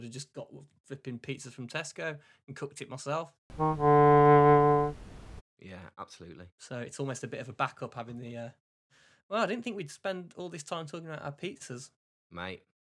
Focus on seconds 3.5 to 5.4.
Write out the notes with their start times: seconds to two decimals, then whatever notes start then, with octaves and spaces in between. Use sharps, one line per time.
3.59 D#3
3.76 D3